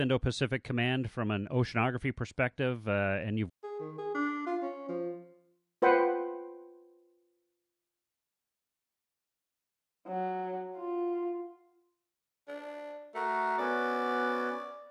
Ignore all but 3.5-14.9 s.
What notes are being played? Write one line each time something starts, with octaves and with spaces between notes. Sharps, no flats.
G#4
D#3
G#4
D4
F4
C#4
F3
F4 B4 C5 F#5 G5
F#3
F4
D4
A3 F#4 A#4
B3 C#4 F#4 D5